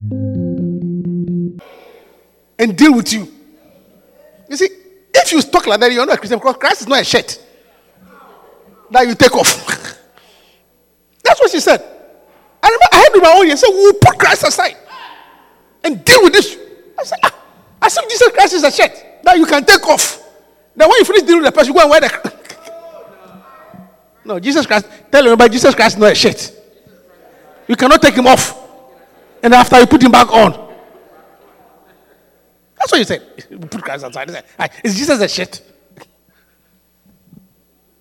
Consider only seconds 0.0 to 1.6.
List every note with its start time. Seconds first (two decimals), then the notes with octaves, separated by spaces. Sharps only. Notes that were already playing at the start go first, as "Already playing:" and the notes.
Already playing: G#2
0.11 C4
0.35 F3
0.58 F3
0.82 F3
1.05 F3
1.28 F3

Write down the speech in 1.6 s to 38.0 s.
and deal with you. You see, if you talk like that, you're not a Christian because Christ is not a shirt that you take off. That's what she said. I remember I heard with my own ears, said, We'll put Christ aside and deal with this. I said, ah, I said, Jesus Christ is a shirt that you can take off. Then when you finish dealing with the person, you go and wear the. no, Jesus Christ, tell everybody, Jesus Christ is not a shirt. You cannot take him off and after you put him back on. That's what you said. You put Christ outside. Is Jesus a shit?